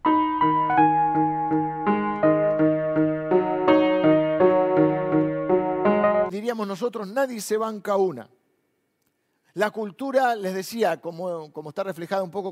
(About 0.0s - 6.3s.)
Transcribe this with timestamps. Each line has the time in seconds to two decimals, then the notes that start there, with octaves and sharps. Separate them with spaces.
0.05 D#4 B5
0.41 D#3 B5
0.70 F#5
0.77 D#3 G#5
1.15 D#3
1.51 D#3
1.87 G#3
2.23 D#3 D#5
2.59 D#3
2.96 D#3
3.31 F#3
3.68 D#4 C#5
4.04 D#3 D#5
4.40 F#3 C#5
4.77 D#3
5.12 D#3
5.49 F#3
5.85 G#3 D#5
6.04 D#5
6.14 D#5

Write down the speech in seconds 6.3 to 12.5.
diríamos nosotros nadie se banca una. La cultura, les decía, como, como está reflejada un poco